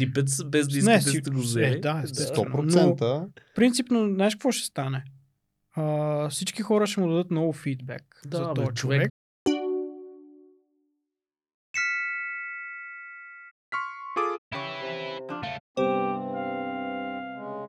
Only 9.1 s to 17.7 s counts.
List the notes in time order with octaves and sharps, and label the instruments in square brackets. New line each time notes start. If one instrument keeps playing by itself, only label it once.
[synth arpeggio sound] D4 F#4
[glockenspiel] F6 B6 C#7 E7
[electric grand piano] C6 C#6 F6 B6
F4 G#4 A4 D6 D#6
[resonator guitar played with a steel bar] C#3 G4 C#5 [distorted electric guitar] E4 B4
[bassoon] C3
[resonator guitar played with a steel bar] F3 D4 F4
[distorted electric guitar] C#3 A3 [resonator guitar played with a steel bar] F5
[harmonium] G2 C4 [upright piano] C3 G3 B3 [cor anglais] G4 [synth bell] C5
[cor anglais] F5
[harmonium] C#3 G#3